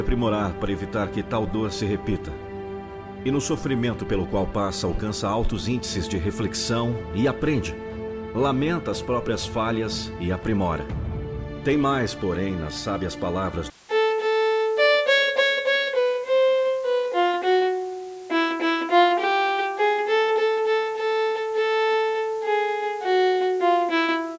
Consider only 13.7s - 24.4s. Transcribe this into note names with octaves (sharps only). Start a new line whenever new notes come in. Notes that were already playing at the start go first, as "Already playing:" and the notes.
A4
A4
D5
C#5
C#5
C#5
B4
C5
B4
F4
F#4
E4
E4
F4
G4
G#4
A4
A4
A4
A4
A4
G#4
F#4
F4
E4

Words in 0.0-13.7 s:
aprimorar para evitar que tal dor se repita? E no sofrimento pelo qual passa, alcança altos índices de reflexão e aprende. Lamenta as próprias falhas e aprimora. Tem mais, porém, nas sábias palavras